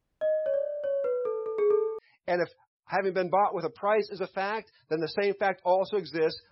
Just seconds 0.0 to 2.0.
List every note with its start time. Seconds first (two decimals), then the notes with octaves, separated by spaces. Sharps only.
0.21 D#5
0.46 C#5
0.54 D5
0.84 C#5
1.04 B4
1.25 A4
1.46 A4
1.58 G#4
1.71 A4